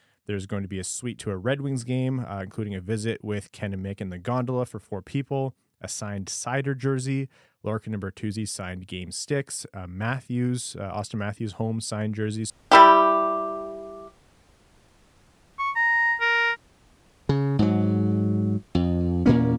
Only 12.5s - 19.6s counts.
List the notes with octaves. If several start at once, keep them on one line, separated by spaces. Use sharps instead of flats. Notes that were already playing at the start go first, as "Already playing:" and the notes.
G3 E4 G4
C#6
A#5
A#4
C#3
G#2 F#3
F2
E2 A#2 A#3 C#4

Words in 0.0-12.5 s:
There's going to be a suite to a Red Wings game, uh, including a visit with Ken and Mick in the gondola for four people a signed Seider jersey. Larkin and Bertuzzi signed game sticks. Uh, Matthews, uh, Auston Matthews home signed jerseys.